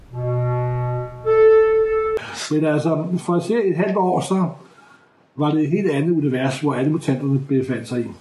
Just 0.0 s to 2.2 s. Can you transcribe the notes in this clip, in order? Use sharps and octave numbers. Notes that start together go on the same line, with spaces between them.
B2
A4
A4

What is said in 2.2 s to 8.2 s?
Men altså, for at se et halvt år, så var det et helt andet univers, hvor alle mutanterne befandt sig i.